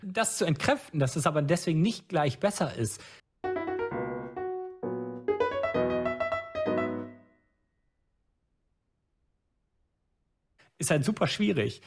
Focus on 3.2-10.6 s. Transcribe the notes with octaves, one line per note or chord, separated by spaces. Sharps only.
F#4
E4
F#4
A#4
C#2 B2 A#3
F#4
A#2 F#3 B3
G#4
B4
C#5
E5
E2 B2 F#3 B3 D#5
D#5
E5
E5
E5
D#5
G#2 F#3 B3 D#5
E5